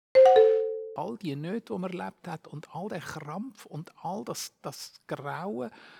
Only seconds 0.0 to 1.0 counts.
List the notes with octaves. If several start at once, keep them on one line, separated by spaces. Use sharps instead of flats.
C5
F#5
A4